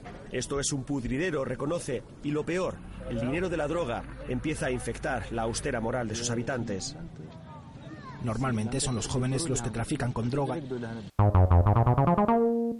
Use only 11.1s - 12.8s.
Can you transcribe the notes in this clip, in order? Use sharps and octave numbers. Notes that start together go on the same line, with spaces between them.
G#2
F#2
F2
G#2
A#2
B2
C#3
F3
G#3
A#3